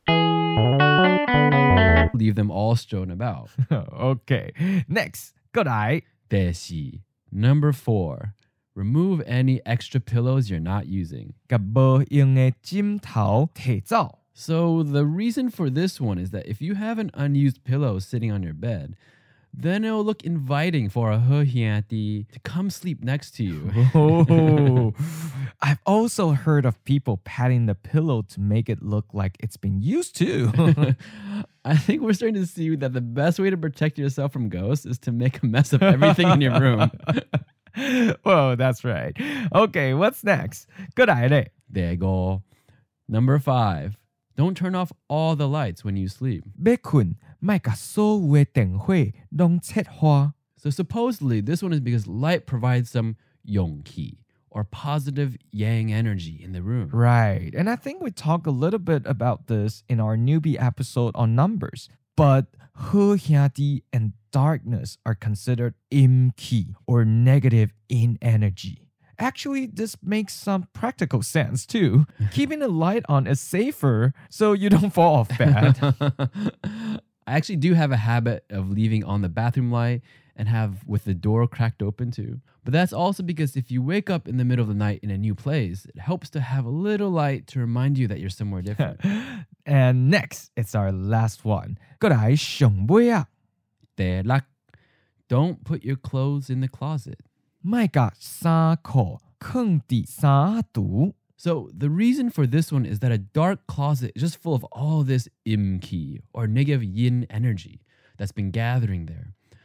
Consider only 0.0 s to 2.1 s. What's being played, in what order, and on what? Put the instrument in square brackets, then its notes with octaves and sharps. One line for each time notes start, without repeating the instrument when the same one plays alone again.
[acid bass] E3 [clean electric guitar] G#4
[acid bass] A2
B2
C#3
[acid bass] D3 [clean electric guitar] F#4
[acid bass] F#3
[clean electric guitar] D4
B3
[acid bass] D3
[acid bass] C#3 [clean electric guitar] B3
[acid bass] F#2
[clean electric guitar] A3
[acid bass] E2
[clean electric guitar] C#4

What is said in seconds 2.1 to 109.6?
leave them all strewn about. okay. Next, good eye. Number four. Remove any extra pillows you're not using. So the reason for this one is that if you have an unused pillow sitting on your bed, then it will look inviting for a hehiati to come sleep next to you. oh, I've also heard of people patting the pillow to make it look like it's been used to. I think we're starting to see that the best way to protect yourself from ghosts is to make a mess of everything in your room. Whoa, that's right. Okay, what's next? Good idea. There you go. Number five, don't turn off all the lights when you sleep. 要困，莫甲所有的电火拢切花。So supposedly, this one is because light provides some yongki or positive yang energy in the room. Right. And I think we talked a little bit about this in our newbie episode on numbers. But He Hyati and darkness are considered im ki or negative in energy. Actually, this makes some practical sense too. Keeping the light on is safer so you don't fall off bad. I actually do have a habit of leaving on the bathroom light and have with the door cracked open too. But that's also because if you wake up in the middle of the night in a new place, it helps to have a little light to remind you that you're somewhere different. and next, it's our last one. 过来上尾啊，Telak. Don't put your clothes in the closet. 莫甲衫裤藏伫衫橱。So the reason for this one is that a dark closet is just full of all this imki or negative yin energy that's been gathering there.